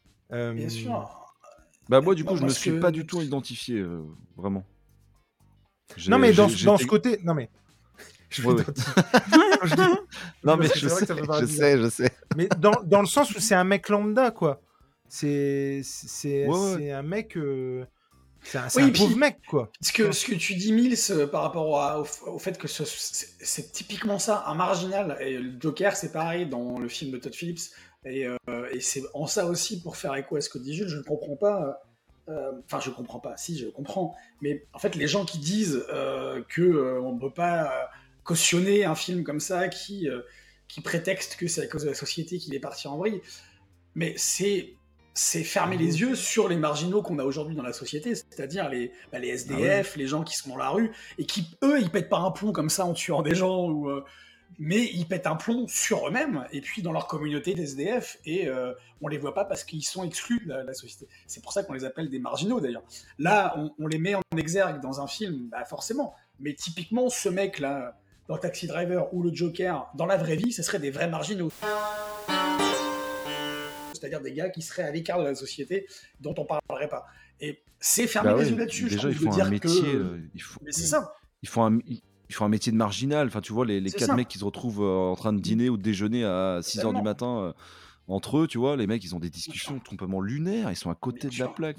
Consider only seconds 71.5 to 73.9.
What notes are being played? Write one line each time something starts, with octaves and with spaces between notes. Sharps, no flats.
G#3
F#3 D4
G2 A#3 G4
C5
D3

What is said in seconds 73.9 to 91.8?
c'est-à-dire des gars qui seraient à l'écart de la société, dont on parlerait pas. Et c'est fermer Bah les ouais, yeux là-dessus. déjà trouve, il de faut dire un que- métier, euh, il faut, Mais c'est ça. il faut un, il il faut un métier de marginal. Enfin, tu vois, les, les quatre ça. mecs qui se retrouvent euh, en train de dîner ou de déjeuner à 6 heures du matin euh, entre eux, tu vois, les mecs, ils ont des discussions complètement lunaires, ils sont à côté de la plaque.